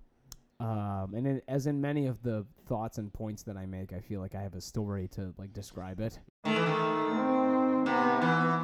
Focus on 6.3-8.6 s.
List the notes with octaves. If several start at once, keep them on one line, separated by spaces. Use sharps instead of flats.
D#3 A3
E3
D#3
C4
C3 B3
E3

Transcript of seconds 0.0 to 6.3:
Um, and in, as in many of the thoughts and points that I make, I feel like I have a story to like describe it.